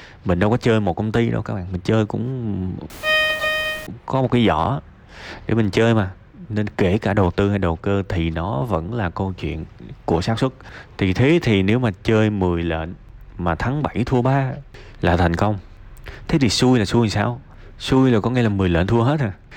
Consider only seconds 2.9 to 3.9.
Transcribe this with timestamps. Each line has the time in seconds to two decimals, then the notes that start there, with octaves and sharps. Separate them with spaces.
3.04 D#5
3.41 D#5